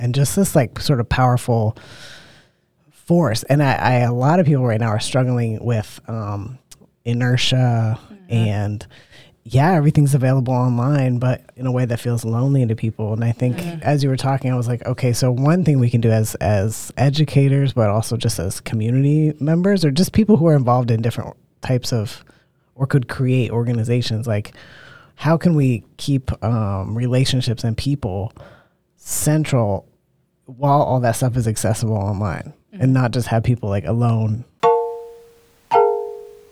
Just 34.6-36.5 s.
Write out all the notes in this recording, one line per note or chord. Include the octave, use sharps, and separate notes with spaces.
A#4 F5 A5 C#6
G#4 A#4 F5 G5 A5 A#5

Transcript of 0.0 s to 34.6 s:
and just this like sort of powerful force. And I, I, a lot of people right now are struggling with um, inertia and yeah, everything's available online, but in a way that feels lonely to people. And I think as you were talking, I was like, okay, so one thing we can do as as educators, but also just as community members or just people who are involved in different types of or could create organizations, like how can we keep um, relationships and people central while all that stuff is accessible online and not just have people like alone